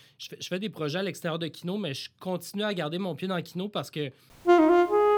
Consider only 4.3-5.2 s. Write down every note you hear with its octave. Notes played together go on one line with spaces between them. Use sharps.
F4
D#4
F4
G#4